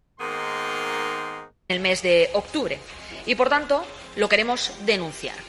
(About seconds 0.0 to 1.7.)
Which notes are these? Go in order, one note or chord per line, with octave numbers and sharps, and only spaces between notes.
G#2 D#3 A#3 B3 D#4 C6